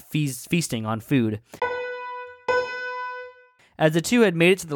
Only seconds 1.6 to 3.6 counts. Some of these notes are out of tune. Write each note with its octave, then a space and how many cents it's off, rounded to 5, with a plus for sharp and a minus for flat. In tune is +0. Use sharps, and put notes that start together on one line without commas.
B4 +0
B4 +15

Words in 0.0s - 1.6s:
feast- feasting on food.